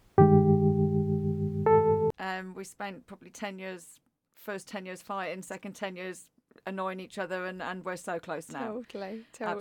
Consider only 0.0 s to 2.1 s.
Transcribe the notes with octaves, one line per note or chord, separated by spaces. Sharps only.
G2 D#3 G#3 G4
A4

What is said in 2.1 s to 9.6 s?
Um, we spent probably ten years, first ten years fighting, second ten years annoying each other, and, and we're so close now. Totally, totally.